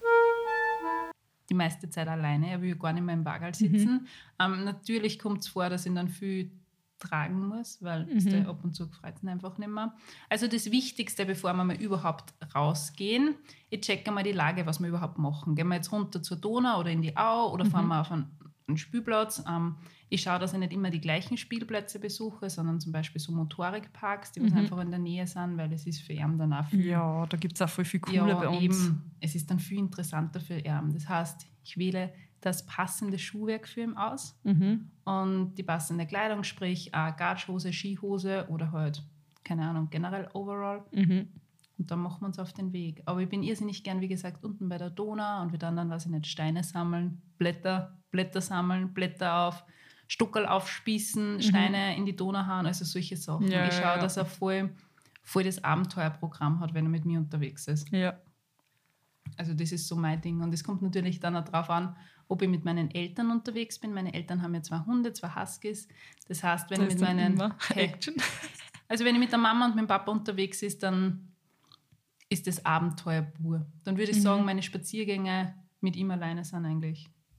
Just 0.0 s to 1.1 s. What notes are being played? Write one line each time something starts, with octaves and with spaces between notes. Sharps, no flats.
A#4
A5
E4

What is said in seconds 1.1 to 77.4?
die meiste Zeit alleine, er will ja gar nicht mehr im Bagel sitzen. Ähm, natürlich kommt es vor, dass ich ihn dann viel tragen muss, weil es der ab und zu gefreut ihn einfach nicht mehr. Also das Wichtigste, bevor wir mal überhaupt rausgehen, ich checke mal die Lage, was wir überhaupt machen. Gehen wir jetzt runter zur Donau oder in die Au oder fahren wir auf einen, einen Spielplatz. Ähm, ich schaue, dass ich nicht immer die gleichen Spielplätze besuche, sondern zum Beispiel so Motorikparks, die was einfach in der Nähe sind, weil es ist für ihn dann auch viel Ja, da gibt es auch voll viel coole ja, bei uns. eben. Es ist dann viel interessanter für ihn. Das heißt, ich wähle das passende Schuhwerk für ihn aus Mhm. und die passende Kleidung, sprich eine Gatschhose, Skihose oder halt, keine Ahnung, generell Overall. Mhm. Und dann machen wir uns auf den Weg. Aber ich bin irrsinnig gern, wie gesagt, unten bei der Donau und wir dann, dann weiß ich nicht, Steine sammeln, Blätter, Blätter sammeln, Blätter auf, Stuckerl aufspießen, Steine in die Donau hauen, also solche Sachen. Mhm. Ja, ich schaue, ja, ja. dass er voll, voll das Abenteuerprogramm hat, wenn er mit mir unterwegs ist. Ja. Also das ist so mein Ding. Und es kommt natürlich dann auch darauf an, ob ich mit meinen Eltern unterwegs bin. Meine Eltern haben ja zwei Hunde, zwei Huskies. Das heißt, wenn Da ich mit meinen... Hey, also wenn ich mit der Mama und mit dem Papa unterwegs ist, dann ist das Abenteuer pur. Dann würde ich sagen, meine Spaziergänge mit ihm alleine sind eigentlich